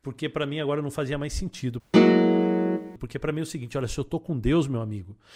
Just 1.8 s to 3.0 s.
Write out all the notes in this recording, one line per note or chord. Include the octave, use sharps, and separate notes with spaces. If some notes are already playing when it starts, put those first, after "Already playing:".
F#3 G#3 A#3 E4 F#4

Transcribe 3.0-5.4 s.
Porque para mim é o seguinte: olha, se eu estou com Deus, meu amigo,